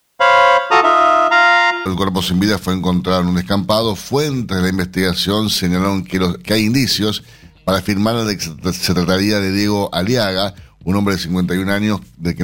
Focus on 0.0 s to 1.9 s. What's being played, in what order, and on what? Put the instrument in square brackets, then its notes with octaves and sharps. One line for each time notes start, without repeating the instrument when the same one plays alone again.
[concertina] C5 C#5 F5 B5
F4 F#4 A4 A#5 D#6
D#4 F4 E5
F4 F5 A#5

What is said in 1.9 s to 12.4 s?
El cuerpo sin vida fue encontrado en un descampado. Fuentes de la investigación señalaron que, que hay indicios para afirmar que se trataría de Diego Aliaga, un hombre de 51 años de que